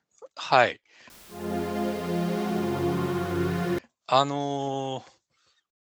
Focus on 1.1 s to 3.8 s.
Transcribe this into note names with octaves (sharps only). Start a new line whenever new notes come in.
F2 F3 G#3 F4
F#4
F#2 C#3 F3 F4
F#4
F4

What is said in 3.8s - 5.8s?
あのー